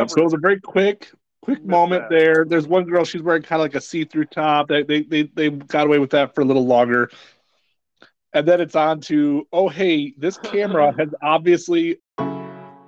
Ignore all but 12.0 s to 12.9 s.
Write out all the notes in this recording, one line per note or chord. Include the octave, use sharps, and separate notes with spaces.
C#3 F#3 E4 A4 B5 C#6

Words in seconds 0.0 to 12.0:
Yep, so it was a very quick, quick moment that. there. There's one girl; she's wearing kind of like a see-through top. They, they, they, they got away with that for a little longer. And then it's on to, oh hey, this camera has obviously